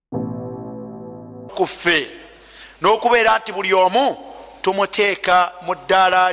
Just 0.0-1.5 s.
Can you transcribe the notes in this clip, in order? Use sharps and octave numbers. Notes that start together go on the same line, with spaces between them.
A1 B2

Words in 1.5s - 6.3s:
ku ffe. N'okubeera nti buli omu tumuteeka mu ddaala